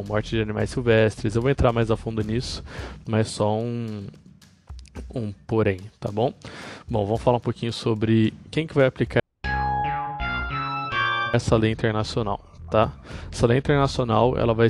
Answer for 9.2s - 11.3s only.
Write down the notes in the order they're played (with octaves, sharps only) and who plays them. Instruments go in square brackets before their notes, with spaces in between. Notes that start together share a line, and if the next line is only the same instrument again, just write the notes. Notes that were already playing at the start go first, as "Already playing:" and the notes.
[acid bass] C2 [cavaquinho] G#5
[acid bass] D3
[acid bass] B1 [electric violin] F5
[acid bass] C#3 [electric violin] E6
[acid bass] A#2 [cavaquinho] C#5 [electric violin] D6 G6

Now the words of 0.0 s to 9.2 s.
morte de animais silvestres. Eu vou entrar mais a fundo nisso, mas só um, um porém, tá bom? Bom, vamos falar um pouquinho sobre quem que vai aplicar